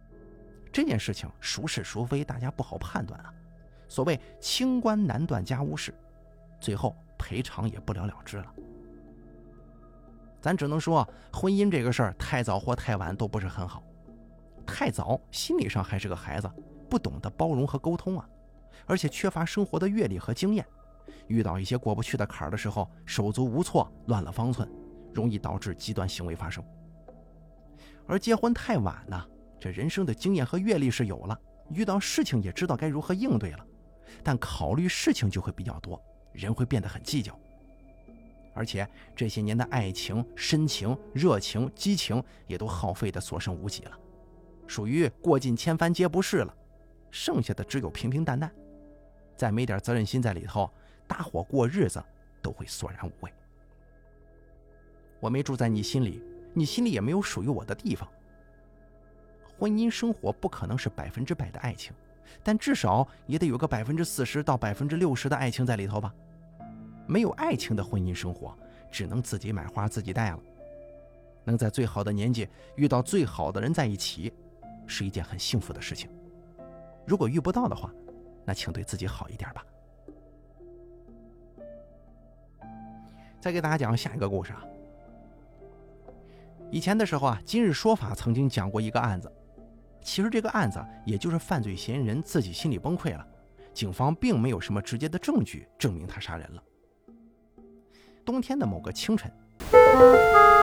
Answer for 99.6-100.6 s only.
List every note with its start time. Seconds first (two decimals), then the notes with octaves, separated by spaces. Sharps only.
99.73 A4 B4
99.87 C5
99.93 C4
100.00 B4
100.13 A4 F5
100.34 G#4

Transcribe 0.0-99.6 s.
这件事情孰是孰非，大家不好判断啊。所谓清官难断家务事，最后赔偿也不了了之了。咱只能说，婚姻这个事儿太早或太晚都不是很好。太早，心理上还是个孩子，不懂得包容和沟通啊，而且缺乏生活的阅历和经验。遇到一些过不去的坎儿的时候，手足无措，乱了方寸，容易导致极端行为发生。而结婚太晚呢，这人生的经验和阅历是有了，遇到事情也知道该如何应对了，但考虑事情就会比较多，人会变得很计较。而且这些年的爱情、深情、热情、激情也都耗费的所剩无几了，属于过尽千帆皆不是了，剩下的只有平平淡淡，再没点责任心在里头。大伙过日子都会索然无味。我没住在你心里，你心里也没有属于我的地方。婚姻生活不可能是百分之百的爱情，但至少也得有个百分之四十到百分之六十的爱情在里头吧。没有爱情的婚姻生活，只能自己买花自己戴了。能在最好的年纪遇到最好的人在一起，是一件很幸福的事情。如果遇不到的话，那请对自己好一点吧。再给大家讲下一个故事啊。以前的时候啊，今日说法曾经讲过一个案子。其实这个案子也就是犯罪嫌疑人自己心里崩溃了，警方并没有什么直接的证据证明他杀人了。冬天的某个清晨，